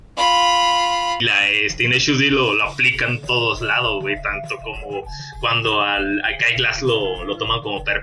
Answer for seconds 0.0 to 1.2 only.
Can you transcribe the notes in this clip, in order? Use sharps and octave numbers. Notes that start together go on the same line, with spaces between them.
F4 B5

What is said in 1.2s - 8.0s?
la este, D lo, lo aplican todos lados, güey. Tanto como cuando al, a Guy Glass lo, lo toman como per